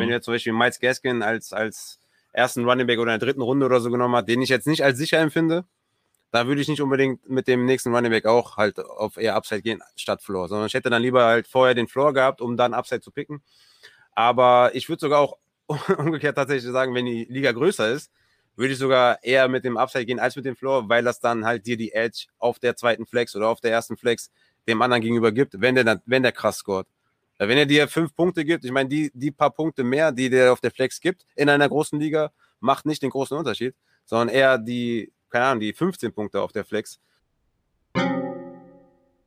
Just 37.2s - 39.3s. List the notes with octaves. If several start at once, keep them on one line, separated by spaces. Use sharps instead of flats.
C3 F3 F#3 C4 C#4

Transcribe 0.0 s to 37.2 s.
Wenn du jetzt zum Beispiel Miles Gaskin als, als ersten Running Back oder in der dritten Runde oder so genommen hast, den ich jetzt nicht als sicher empfinde, da würde ich nicht unbedingt mit dem nächsten Running Back auch halt auf eher Upside gehen statt Floor, sondern ich hätte dann lieber halt vorher den Floor gehabt, um dann Upside zu picken. Aber ich würde sogar auch umgekehrt tatsächlich sagen, wenn die Liga größer ist, würde ich sogar eher mit dem Upside gehen als mit dem Floor, weil das dann halt dir die Edge auf der zweiten Flex oder auf der ersten Flex dem anderen gegenüber gibt, wenn der, dann- wenn der krass scoret. Weil Wenn er dir fünf Punkte gibt, ich meine, die, die paar Punkte mehr, die der auf der Flex gibt in einer großen Liga, macht nicht den großen Unterschied, sondern eher die, keine Ahnung, die 15 Punkte auf der Flex.